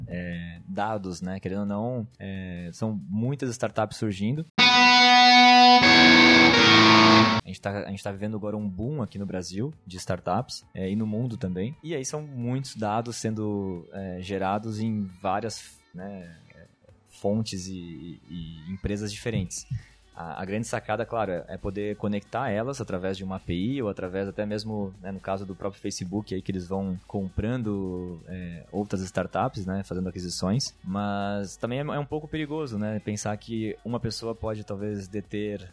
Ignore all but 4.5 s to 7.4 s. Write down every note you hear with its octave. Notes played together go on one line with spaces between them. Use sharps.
B3
E2 C#5
A2 A#4